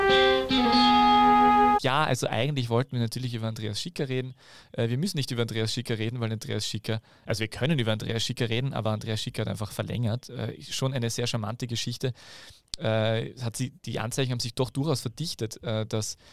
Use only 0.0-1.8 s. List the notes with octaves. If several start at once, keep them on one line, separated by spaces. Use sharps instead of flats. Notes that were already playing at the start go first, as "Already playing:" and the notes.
Already playing: G4
C4
C4 G#4
B3
A#3
B3